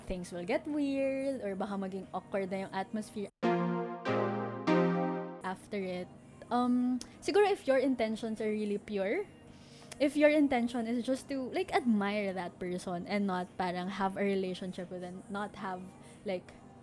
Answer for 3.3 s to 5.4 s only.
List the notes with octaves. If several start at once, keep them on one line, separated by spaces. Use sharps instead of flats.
F3 A#3 F4
A#2 G#3 C4 G4
F3 C4 D#4 G4